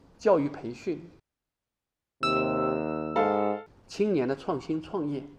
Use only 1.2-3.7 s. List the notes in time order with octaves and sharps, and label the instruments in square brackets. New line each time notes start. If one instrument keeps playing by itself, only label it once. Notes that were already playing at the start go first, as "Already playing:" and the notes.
[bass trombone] D#2 [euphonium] C3 [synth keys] E6
[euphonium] G#2 [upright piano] A4 F5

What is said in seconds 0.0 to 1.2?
教育培训、